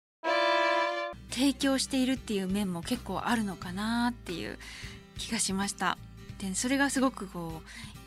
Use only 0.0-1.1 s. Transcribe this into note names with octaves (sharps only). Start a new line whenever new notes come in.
E4 F4 D5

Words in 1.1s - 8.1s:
提供しているっていう面も結構あるのかなっていう気がしました。でそれがすごくこう